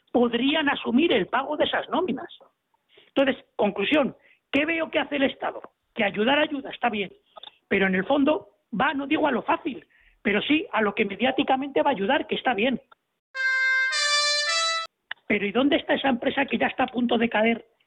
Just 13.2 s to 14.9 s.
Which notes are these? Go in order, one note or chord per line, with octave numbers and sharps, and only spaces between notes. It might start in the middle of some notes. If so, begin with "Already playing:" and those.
C5
D5
E5